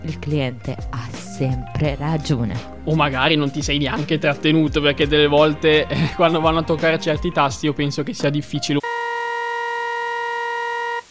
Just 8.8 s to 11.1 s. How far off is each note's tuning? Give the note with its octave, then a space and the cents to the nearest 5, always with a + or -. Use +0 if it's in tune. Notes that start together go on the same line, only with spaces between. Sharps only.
A#4 +15 B5 -10